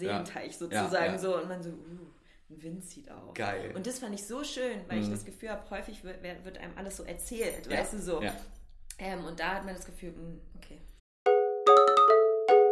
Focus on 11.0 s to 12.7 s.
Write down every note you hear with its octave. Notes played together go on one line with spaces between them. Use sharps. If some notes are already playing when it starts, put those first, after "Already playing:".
G#4 B4 F#5
G#4 C#5 F#5 D#6
E6
E6
D#6
A4 E5
G#4 B4 F#5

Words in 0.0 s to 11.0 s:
Seelenteich sozusagen Ja, so. Und man so, uh, ein Wind zieht auf. Geil. Und das fand ich so schön, weil ich Mhm. das Gefühl habe, häufig wird, wird einem alles so erzählt, weißt du so. Ja. Ähm, und da hat man das Gefühl, mm, okay,